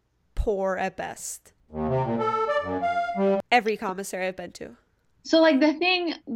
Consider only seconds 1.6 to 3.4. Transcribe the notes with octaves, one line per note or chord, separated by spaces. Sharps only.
D#2
C3
A#2
A4
D5
F#2
F5
G3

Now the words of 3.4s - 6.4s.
Every commissary I've been to. So like the thing,